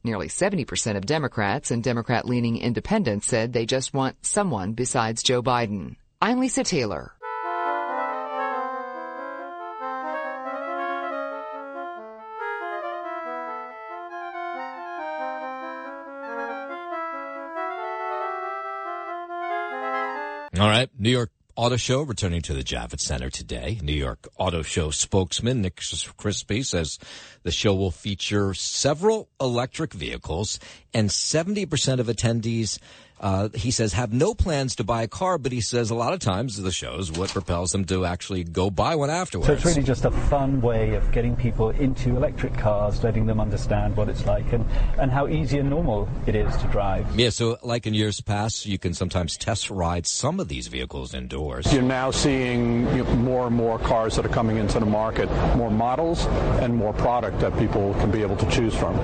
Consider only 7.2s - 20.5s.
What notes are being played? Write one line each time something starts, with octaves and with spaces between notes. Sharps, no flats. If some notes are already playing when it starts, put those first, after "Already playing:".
A4 B4
F4
D4
C4
E5
A4 D#5
D5
C4
C#5
B3 C5
B3
E4
C#4
F4
A4
C4 C5
D#4 C5
C#5
C4
C#4 E5
D#5
E5
F4
C#5
C#4
E5
C#4 D#5
A4
C#4
F4
A3
A4
G#4 A#4
F4
D#5
F4 D5
D#5
E4 E5
B3
A4
A4
F4
F4 G#5
G5
F4 F#5
C4 A#5
F4 A5
G#5
D#4 G5
C4
C4
E4
C#4
C#4
A5
A#3 G#5
G#5
C#4 G5
F4 F5
E4 E5
C#4
E4
F#4 E5
F5
A4
E5
F#4
D#5
G4 E5
G4
G4
F4
F4
F4
F#5
G#4 F5
C4
E5
G#4 C6
B5
A#5
D4 A5